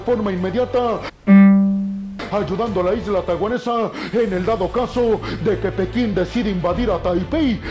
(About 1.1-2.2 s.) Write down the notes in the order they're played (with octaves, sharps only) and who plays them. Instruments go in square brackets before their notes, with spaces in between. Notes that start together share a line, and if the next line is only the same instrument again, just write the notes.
[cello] G3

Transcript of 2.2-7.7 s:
ayudando a la isla taiwanesa en el dado caso de que Pekín decide invadir a Taipei.